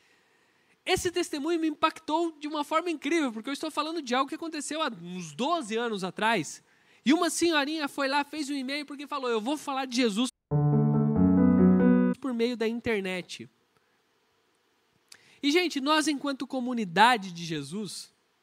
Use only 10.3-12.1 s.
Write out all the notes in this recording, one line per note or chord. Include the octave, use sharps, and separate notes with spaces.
D3
A3
A3
F#2
B3
F#3
B3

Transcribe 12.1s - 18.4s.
por meio da internet. E, gente, nós, enquanto comunidade de Jesus,